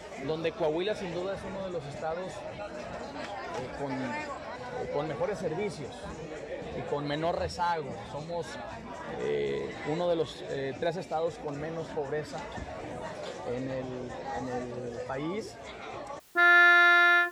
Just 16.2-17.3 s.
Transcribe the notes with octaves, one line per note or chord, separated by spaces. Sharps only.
F4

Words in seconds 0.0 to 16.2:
donde Coahuila sin duda es uno de los estados eh, con, con, mejores servicios y con menor rezago. Somos uno de los tres estados con menos pobreza en el, país